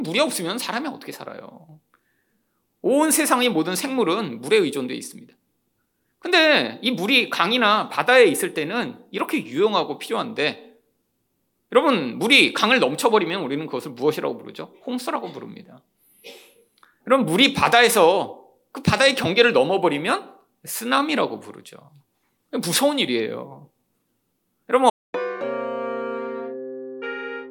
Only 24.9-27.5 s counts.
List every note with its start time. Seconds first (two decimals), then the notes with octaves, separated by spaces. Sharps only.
25.14 G3 F4 F#4 B4
25.41 C3 A#3 C#5
27.02 G#4 A#4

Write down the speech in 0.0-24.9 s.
물이 없으면 사람이 어떻게 살아요? 온 세상의 모든 생물은 물에 의존되어 있습니다. 근데 이 물이 강이나 바다에 있을 때는 이렇게 유용하고 필요한데 여러분 물이 강을 넘쳐버리면 우리는 그것을 무엇이라고 부르죠? 홍수라고 부릅니다. 그럼 물이 바다에서 그 바다의 경계를 넘어버리면 쓰나미라고 부르죠. 무서운 일이에요. 여러분